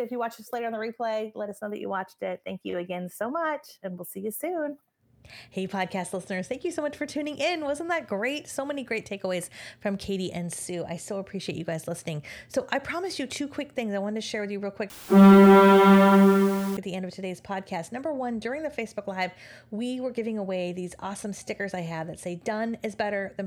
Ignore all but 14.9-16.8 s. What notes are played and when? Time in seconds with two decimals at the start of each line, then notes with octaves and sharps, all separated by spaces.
15.12 G3
15.47 G3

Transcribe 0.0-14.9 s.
If you watch this later on the replay, let us know that you watched it. Thank you again so much, and we'll see you soon. Hey, podcast listeners, thank you so much for tuning in. Wasn't that great? So many great takeaways from Katie and Sue. I so appreciate you guys listening. So, I promised you two quick things I wanted to share with you real quick